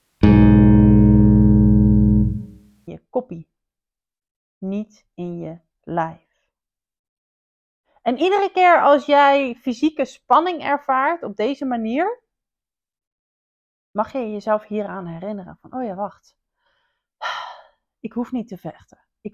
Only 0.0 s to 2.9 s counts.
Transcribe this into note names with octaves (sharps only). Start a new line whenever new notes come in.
B1 G#2